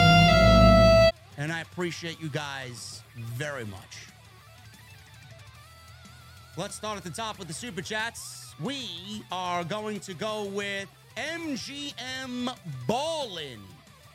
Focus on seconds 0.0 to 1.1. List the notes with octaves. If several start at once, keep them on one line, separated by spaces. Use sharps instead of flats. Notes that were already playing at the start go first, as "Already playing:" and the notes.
Already playing: G#1 G2 E3 F5
A#1 A2 F#3 E5